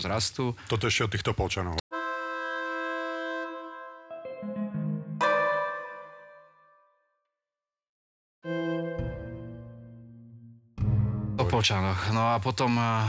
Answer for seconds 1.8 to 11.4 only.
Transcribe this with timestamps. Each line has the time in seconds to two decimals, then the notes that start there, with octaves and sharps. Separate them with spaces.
1.92 E4 C5
4.11 E5
4.25 C5
4.42 G#3
4.56 G#3
4.74 D#3
5.21 B4 C5 D5
8.45 E3 C5
8.98 A#2
10.78 B1 G#2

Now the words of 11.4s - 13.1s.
To. Polčanoch. No a potom eh,